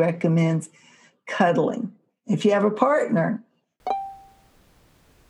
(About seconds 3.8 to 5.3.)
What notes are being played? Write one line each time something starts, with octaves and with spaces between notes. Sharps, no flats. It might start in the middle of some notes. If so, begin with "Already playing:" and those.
F#5 G5